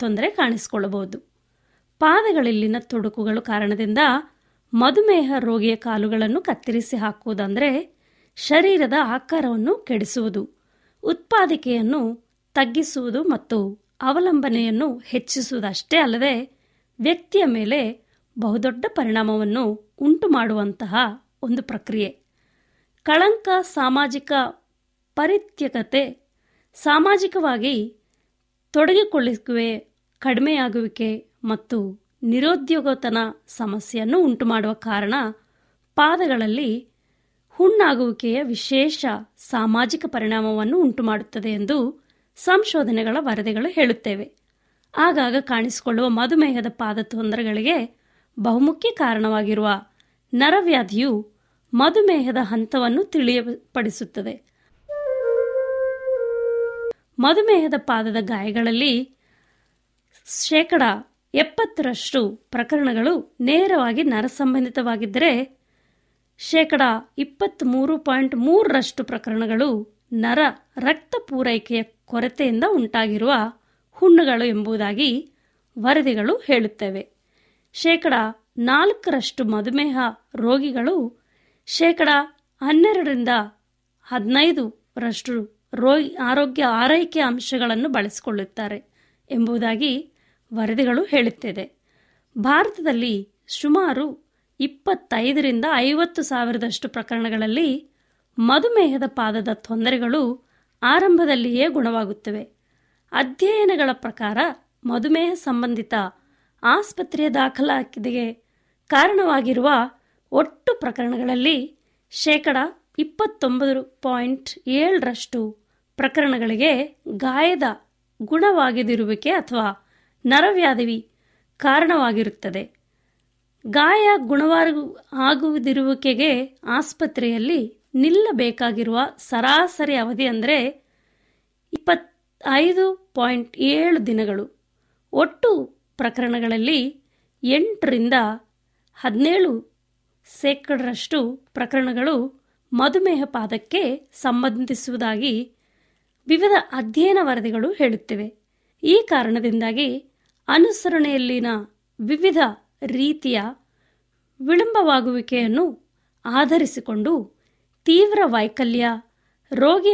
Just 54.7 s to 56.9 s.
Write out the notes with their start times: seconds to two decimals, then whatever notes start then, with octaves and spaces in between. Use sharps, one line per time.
54.89 D5
55.06 C5
55.21 A#4
55.36 C5
55.52 C5
56.10 C5
56.16 A#4